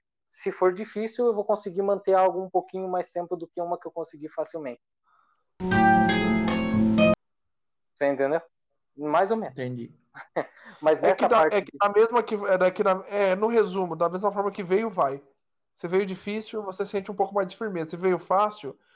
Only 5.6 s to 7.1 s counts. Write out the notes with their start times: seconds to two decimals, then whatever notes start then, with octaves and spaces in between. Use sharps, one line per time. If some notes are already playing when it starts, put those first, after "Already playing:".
Already playing: F#3
5.71 A2 G4
5.96 F3
6.09 G#4
6.21 A3
6.47 C4 C#5
6.73 A2
6.98 F3 D#5